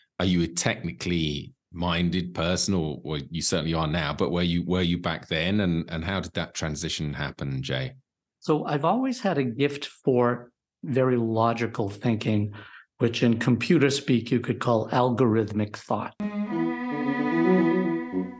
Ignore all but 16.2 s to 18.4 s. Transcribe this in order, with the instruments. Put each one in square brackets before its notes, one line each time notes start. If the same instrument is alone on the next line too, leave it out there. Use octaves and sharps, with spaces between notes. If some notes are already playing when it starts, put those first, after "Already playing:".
Already playing: [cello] G#3
[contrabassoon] E3 [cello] B3
[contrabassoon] D3
C#3
D3
E3
F#3
E3
F#3
E3
F#2